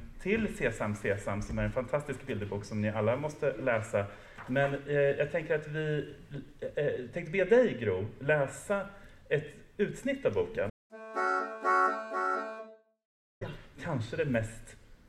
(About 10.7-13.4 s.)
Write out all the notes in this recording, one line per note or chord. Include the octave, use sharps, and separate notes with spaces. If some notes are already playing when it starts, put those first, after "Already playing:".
A3
C#4 F#4 A4
A3
C#4 F#4 A4
A3
C#4 F#4 A4
A3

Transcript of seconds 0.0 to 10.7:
till Sesam Sesam som är en fantastisk bilderbok som ni alla måste läsa. Men eh, jag tänker att vi eh, tänkte be dig Gro läsa ett utsnitt av boken.